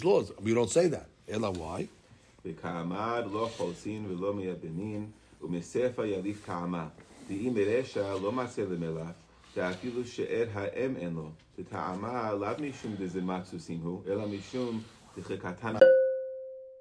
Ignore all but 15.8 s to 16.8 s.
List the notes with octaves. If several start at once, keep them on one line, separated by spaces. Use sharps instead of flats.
C5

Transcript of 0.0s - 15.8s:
laws. We don't say that. Ela why? וכאמר לא חולצין ולא מייבנין ומספר יליף כאמה. דאם ברשע לא מעשה למלאך, ואפילו שאר האם אין לו, וטעמה לאו משום דזלמת סוסים הוא, אלא משום דחיקתן